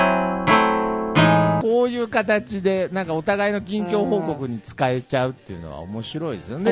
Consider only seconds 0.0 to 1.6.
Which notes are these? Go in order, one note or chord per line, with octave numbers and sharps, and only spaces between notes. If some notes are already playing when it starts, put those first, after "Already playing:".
Already playing: F#3 C4 E4 G#5
F#3 A3 C4 E4
A2 E3 G#3 D#4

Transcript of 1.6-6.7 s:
こういう形で、なんかお互いの近況報告に使えちゃうっていうのは面白いですよね。